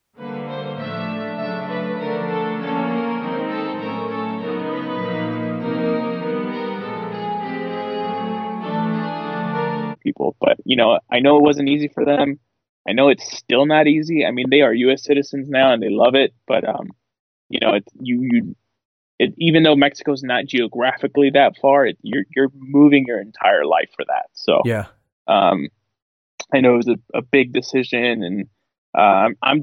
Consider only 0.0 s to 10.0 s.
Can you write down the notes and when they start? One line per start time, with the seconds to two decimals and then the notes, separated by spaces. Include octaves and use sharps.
0.18 D3 G3 A#3 B4
0.48 C5
0.78 A2 F3 A3 D4 E5
1.38 C#3 F#3 A3 D4 E5
1.69 B4
1.98 D3 F3 A3 D4 A#4
2.29 A4
2.59 F3 A#3 C#4 A4
2.89 A#4
3.20 D#3 G#3 C4 D#4
3.50 A4
3.79 A2 F#3 A3 C#4 A#4
4.10 A4
4.40 C#3 F#3 B3 D#4 A#4
4.71 B4
5.00 A#2 F3 A#3 D#4
5.60 C3 F3 A#3 D#4 A#4
6.20 D#3 G3 B3
6.51 A#4
6.82 A#2 F3 G#3 A4
7.11 G#4
7.41 A2 F3 G#3 C4 G4
7.71 G#4
8.02 A2 F#3 A3
8.61 E3 A3 D4 A4
8.91 G#4
9.22 D3 F3 A3 D4
9.52 A#4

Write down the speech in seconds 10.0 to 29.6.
people. But you know, I know it wasn't easy for them. I know it's still not easy. I mean, they are U.S. citizens now and they love it, but um, you know, it's you you. It, even though Mexico's not geographically that far, it, you're you're moving your entire life for that. So yeah, um, I know it was a, a big decision, and uh, I'm, I'm